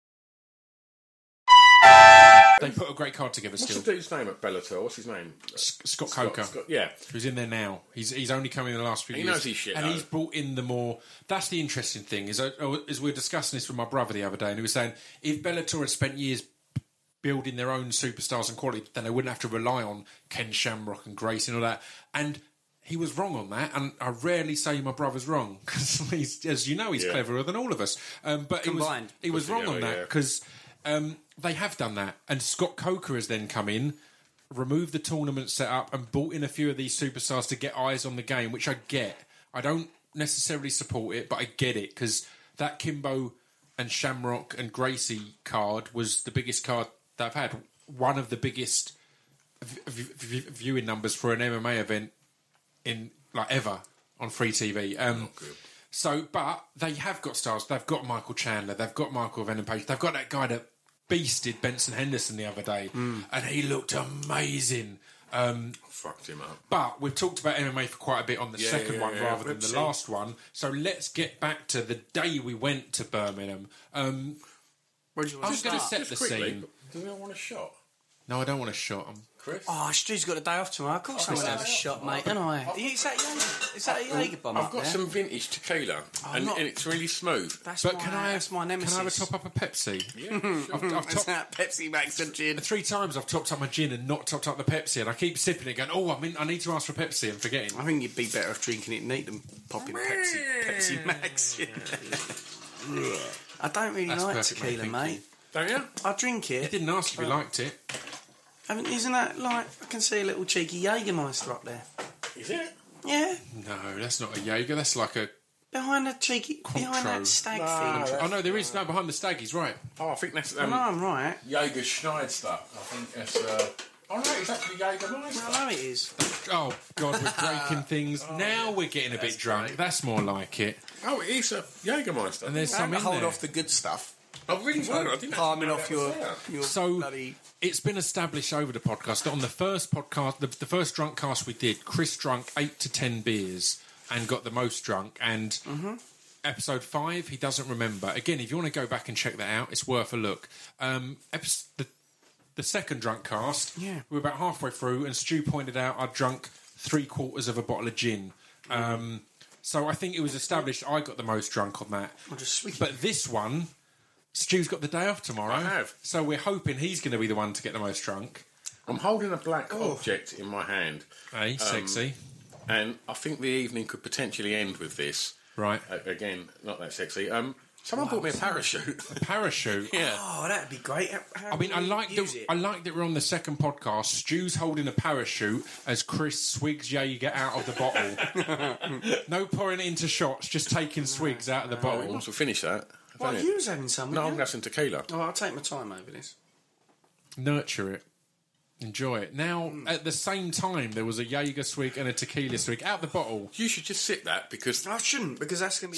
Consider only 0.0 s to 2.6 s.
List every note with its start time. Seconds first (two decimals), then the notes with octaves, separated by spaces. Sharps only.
1.49 B5
1.83 E5 G5 A5